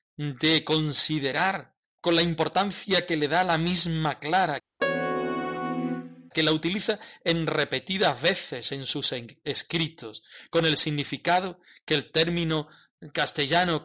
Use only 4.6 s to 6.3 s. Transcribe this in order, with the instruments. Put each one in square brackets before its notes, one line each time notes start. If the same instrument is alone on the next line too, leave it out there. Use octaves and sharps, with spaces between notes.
[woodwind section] D2 [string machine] E3 B3 C4 [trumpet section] F#4 [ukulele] C#5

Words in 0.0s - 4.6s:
de considerar con la importancia que le da la misma Clara,